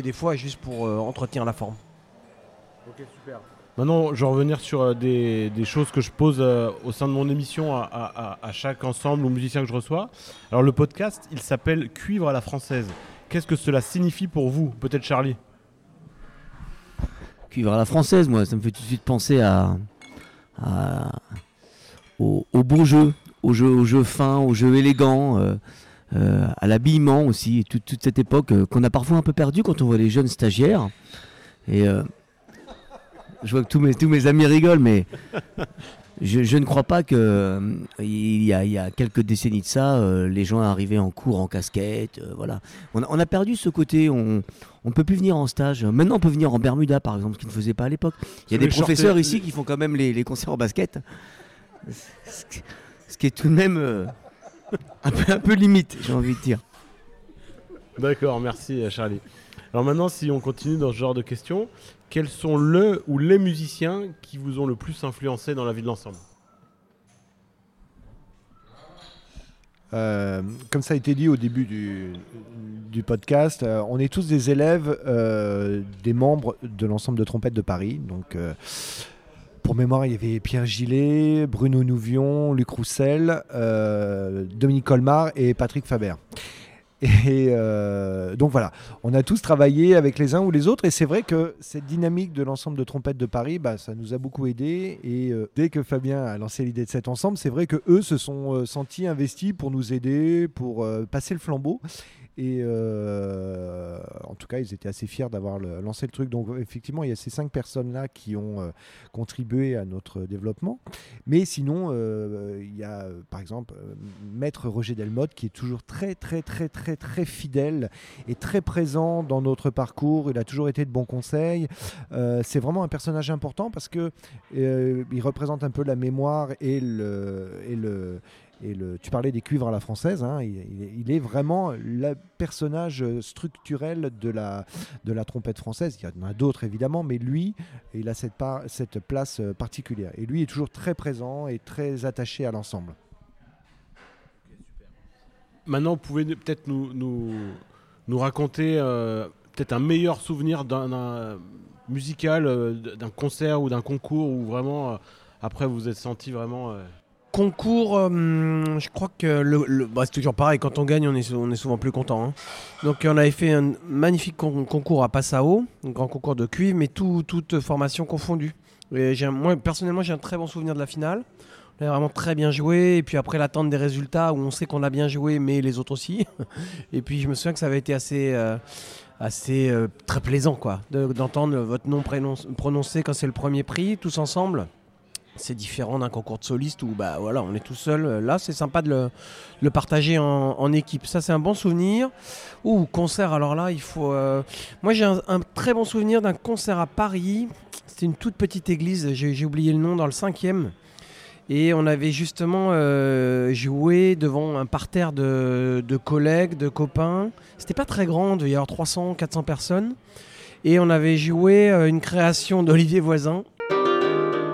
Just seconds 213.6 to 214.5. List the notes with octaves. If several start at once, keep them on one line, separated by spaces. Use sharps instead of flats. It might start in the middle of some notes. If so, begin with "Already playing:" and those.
Already playing: A#4
G3 C4 D#4 G4
F4
D#3 G#3 D4 G4
D#3 G#3 D4